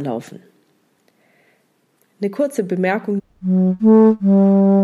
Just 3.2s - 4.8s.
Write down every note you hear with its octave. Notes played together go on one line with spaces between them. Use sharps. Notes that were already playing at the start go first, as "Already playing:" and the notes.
F#3
A3
G3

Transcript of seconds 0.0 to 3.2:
laufen. Eine kurze Bemerkung